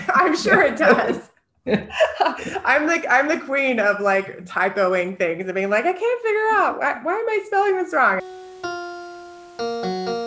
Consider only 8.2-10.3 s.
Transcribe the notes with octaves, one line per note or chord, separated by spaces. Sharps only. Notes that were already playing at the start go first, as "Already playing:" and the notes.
Already playing: F#4
F4
A#3
F#3
A#3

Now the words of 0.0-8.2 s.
I'm sure it does. I'm like I'm the queen of like typoing things and being like, I can't figure out why, why am I spelling this wrong?